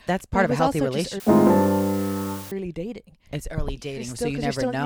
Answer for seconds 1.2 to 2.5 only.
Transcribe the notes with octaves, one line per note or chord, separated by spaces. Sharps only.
A2 D#3 G#3 C4 D#4 F4
G2 C5 A5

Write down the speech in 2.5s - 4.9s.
early dating. It's early dating, Still- so you're never still- know.